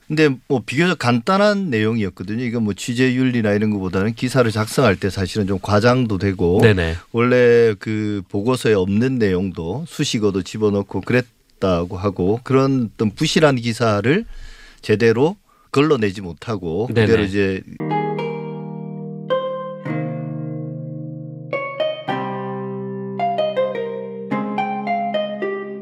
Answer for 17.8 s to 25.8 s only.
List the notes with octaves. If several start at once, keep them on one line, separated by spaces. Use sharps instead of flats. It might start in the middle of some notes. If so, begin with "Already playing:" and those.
Already playing: D#3 G3 A#3
G#4
A#4
C5
C3 D#3 A#3
C#5
D#5
C3 G3 C4 G5
F5
D#5
C5
A#4
C#3 G#3 C4
G5
F5
D#5
G4